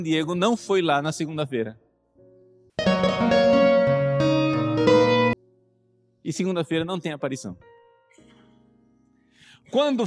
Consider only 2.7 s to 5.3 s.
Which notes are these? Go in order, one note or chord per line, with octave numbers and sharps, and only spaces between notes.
D#5
F#3 C#5
C#5
D#5
A#3
C#5
C#4
C#3
D#4
A#2
A#4
A#3 B4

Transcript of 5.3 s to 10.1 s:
E segunda-feira não tem aparição. Quando